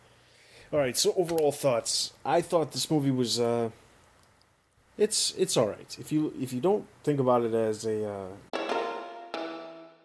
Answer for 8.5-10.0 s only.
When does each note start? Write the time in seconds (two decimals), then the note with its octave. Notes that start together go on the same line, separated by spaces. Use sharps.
8.53 E4 C#5
8.69 F4 A#4
9.34 E3